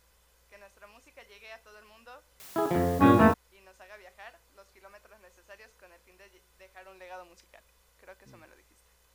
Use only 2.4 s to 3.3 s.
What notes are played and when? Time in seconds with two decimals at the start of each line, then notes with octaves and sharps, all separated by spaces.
2.56 E4 G#4
2.71 F2 F3
3.01 G2 A#2 C#4
3.19 E2 A3 A#3